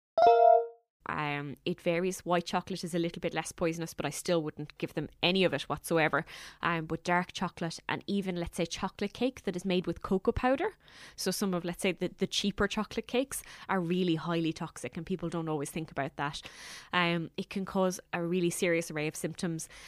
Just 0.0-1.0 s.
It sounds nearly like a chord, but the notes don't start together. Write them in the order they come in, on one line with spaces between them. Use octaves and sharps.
E5 F5 A#4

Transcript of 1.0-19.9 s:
Um, it varies. White chocolate is a little bit less poisonous, but I still wouldn't give them any of it whatsoever. Um, but dark chocolate and even, let's say, chocolate cake that is made with cocoa powder. So some of, let's say, the, the cheaper chocolate cakes are really highly toxic, and people don't always think about that. Um, it can cause a really serious array of symptoms